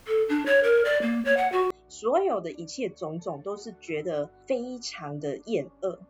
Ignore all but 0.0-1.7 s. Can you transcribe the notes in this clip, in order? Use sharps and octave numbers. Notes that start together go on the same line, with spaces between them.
A4
D4
C#5
A#4
D5
A#3
C#5
F#5
F#4